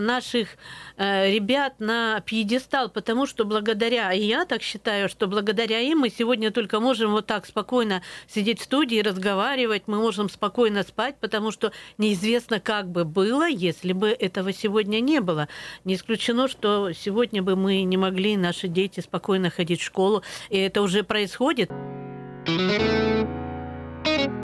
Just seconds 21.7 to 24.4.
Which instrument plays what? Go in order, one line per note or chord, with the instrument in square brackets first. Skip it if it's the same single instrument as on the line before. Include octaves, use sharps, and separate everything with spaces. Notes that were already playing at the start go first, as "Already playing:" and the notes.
Already playing: [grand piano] C#3 F#3 B3 F#4 B4
[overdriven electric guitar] E3
F#3
G#3
[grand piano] E2 C#3 E3 B3 D#4 [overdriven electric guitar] A3
[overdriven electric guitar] D#4
[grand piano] B2 G#3 [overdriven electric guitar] C#4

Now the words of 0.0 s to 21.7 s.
наших э, ребят на пьедестал, потому что благодаря, и я так считаю, что благодаря им мы сегодня только можем вот так спокойно сидеть в студии, разговаривать, мы можем спокойно спать, потому что неизвестно, как бы было, если бы этого сегодня не было. Не исключено, что сегодня бы мы не могли, наши дети, спокойно ходить в школу. И это уже происходит,